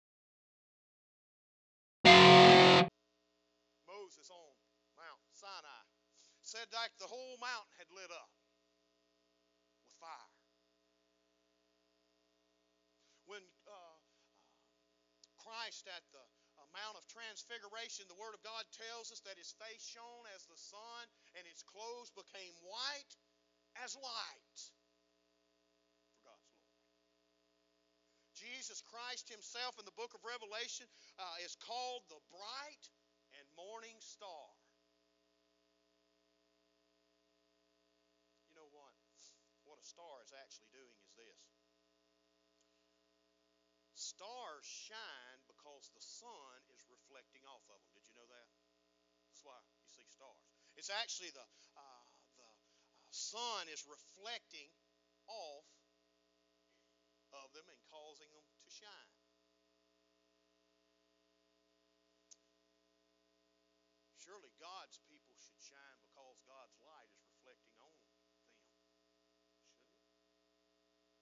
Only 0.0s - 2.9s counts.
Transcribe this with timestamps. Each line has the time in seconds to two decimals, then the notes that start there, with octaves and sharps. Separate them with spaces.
2.05 F#3 F5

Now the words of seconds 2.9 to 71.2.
Moses on Mount Sinai said like the whole mountain had lit up with fire. When uh, Christ at the Mount of Transfiguration, the Word of God tells us that his face shone as the sun and his clothes became white as light. for God's glory. Jesus Christ himself in the book of Revelation uh, is called the bright and morning star. You know what? What a star is actually doing is this. Stars shine because the sun is reflecting off of them. Did you know that? That's why you see stars. It's actually the uh, the uh, sun is reflecting off of them and causing them to shine. Surely God's people should shine because God's light is reflecting on them. Shouldn't it?